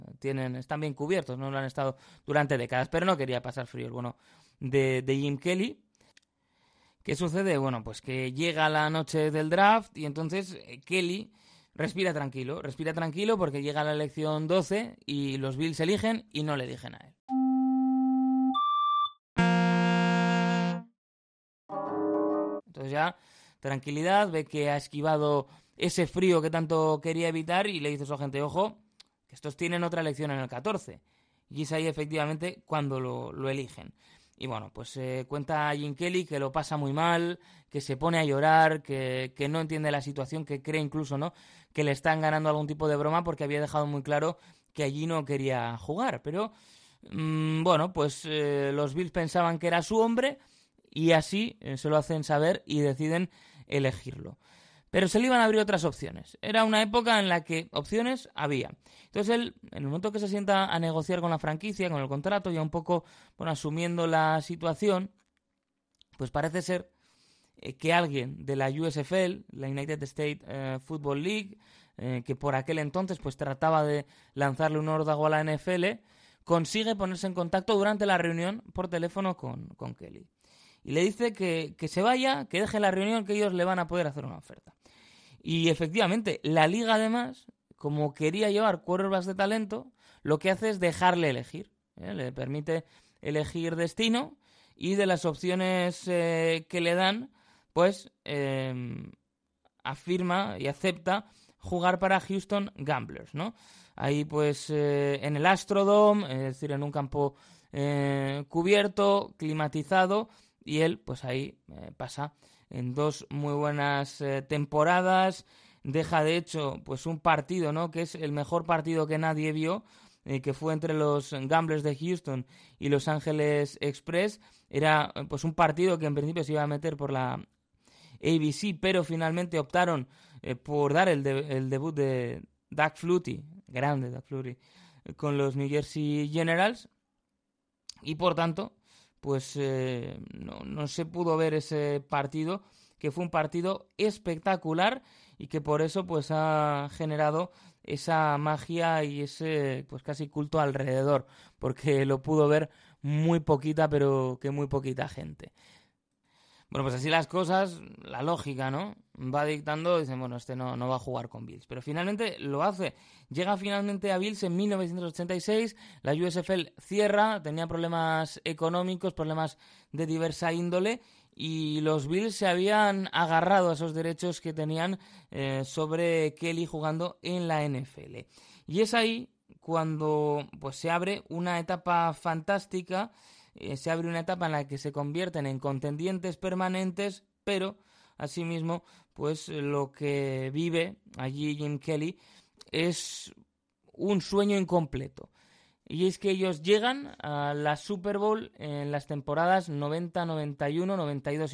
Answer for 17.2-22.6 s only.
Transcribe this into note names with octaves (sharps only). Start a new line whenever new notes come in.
C4
D6
F3 A#3
D#3 G3 C#4
G#2 D3 F3
F4 B4 C#5 G#5
D4 D#4 F#4